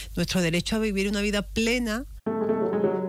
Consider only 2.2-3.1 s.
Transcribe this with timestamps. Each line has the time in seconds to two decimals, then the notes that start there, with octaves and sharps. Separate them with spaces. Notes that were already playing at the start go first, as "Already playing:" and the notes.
2.26 A3
2.41 G#3
2.49 A3
2.62 F#3
2.73 G#3
2.84 F#3